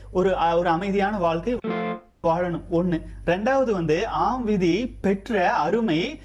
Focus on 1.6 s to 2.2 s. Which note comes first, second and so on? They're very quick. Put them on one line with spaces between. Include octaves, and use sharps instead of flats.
A3 F3 F4